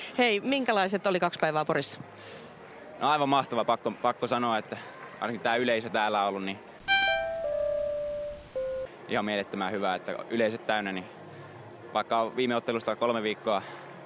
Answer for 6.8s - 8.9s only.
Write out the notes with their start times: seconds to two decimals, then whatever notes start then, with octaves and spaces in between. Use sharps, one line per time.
6.89 G5
7.08 E5
7.44 D5
7.52 D#5
7.60 D5
8.56 C5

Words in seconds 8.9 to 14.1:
ihan mielettömän hyvä, että yleisöt täynnä, niin vaikka viime ottelusta kolme viikkoa